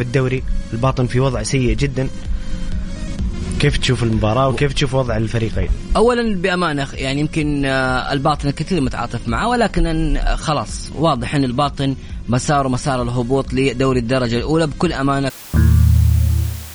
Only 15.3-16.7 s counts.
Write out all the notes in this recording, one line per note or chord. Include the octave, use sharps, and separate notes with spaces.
D#2 A2